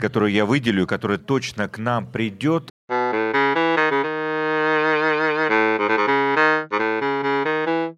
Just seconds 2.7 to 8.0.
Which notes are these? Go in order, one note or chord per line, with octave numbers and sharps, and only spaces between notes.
B2
A2
C#3
E3
D#3
C#3
D#3
A2
G#2
A2
G#2
C#3
D#3
G#2
A2
C#3
C#3
D#3
E3